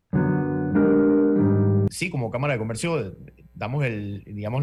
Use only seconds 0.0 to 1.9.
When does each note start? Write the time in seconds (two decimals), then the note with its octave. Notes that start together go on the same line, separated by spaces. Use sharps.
0.13 F#2 D3 F#3 B3
0.74 G#3 B3 D4 G4 A#4
1.36 G#2 D#3 G3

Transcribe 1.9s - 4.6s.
sí, como Cámara de Comercio damos el, digamos,